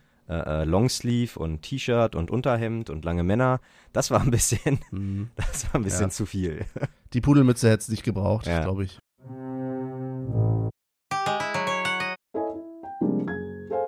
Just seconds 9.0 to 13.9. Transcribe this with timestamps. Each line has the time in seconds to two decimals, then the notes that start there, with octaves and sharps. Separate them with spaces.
9.24 C3
10.25 A1
11.11 G4
11.26 G#3
11.40 E4
11.54 F#3
11.67 C#5
11.85 F#5
12.00 D#5
12.34 E4 A4 C#5 D#5 G#5
12.53 E4
12.83 G5
13.01 C3 F3 G3 G#3 A#3 D4
13.27 F#1 G#4 G#6
13.70 G#4 A4 C5 F5 G#5